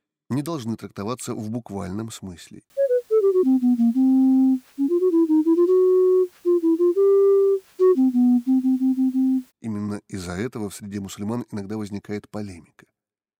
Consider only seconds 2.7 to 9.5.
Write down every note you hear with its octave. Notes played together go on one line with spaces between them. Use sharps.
C#5
B4
A4
G4
F#4
C4
B3
A#3
C4
C#4
F4
F#4
E4
D#4
E4
F4
F#4
F4
E4
F4
G4
F#4
C4
B3
C4
C4
C4
C4
C4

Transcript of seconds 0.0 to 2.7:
не должны трактоваться в буквальном смысле.